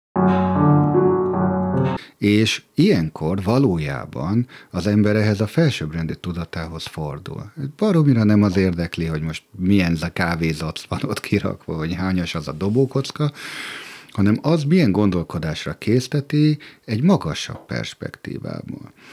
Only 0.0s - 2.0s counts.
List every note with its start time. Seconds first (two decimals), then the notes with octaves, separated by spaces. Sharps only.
0.16 F#2
0.55 D3
0.94 F#3
1.33 F#2
1.73 C3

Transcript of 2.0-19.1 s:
és ilyenkor valójában az ember ehhez a felsőbbrendű tudatához fordul. Baromira nem az érdekli, hogy most milyen a kávézat van ott kirakva, hogy hányas az a dobókocka, hanem az milyen gondolkodásra készteti egy magasabb perspektívából.